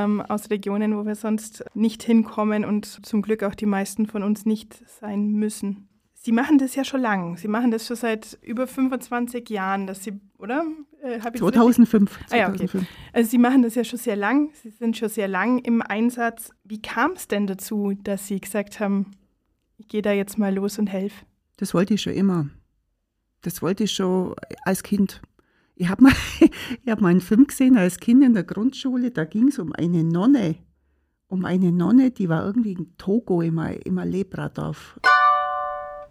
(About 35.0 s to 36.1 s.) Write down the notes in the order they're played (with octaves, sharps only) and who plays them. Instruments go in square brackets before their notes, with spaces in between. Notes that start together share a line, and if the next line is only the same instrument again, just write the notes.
[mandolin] D5 F#5 C6